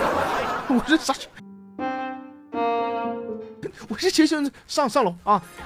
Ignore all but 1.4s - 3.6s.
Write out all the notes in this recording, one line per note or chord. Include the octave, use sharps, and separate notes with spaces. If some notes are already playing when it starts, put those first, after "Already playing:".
Already playing: G3
C4 D4
A#3 D4
C4
A#3
A3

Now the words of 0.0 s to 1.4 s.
我说啥？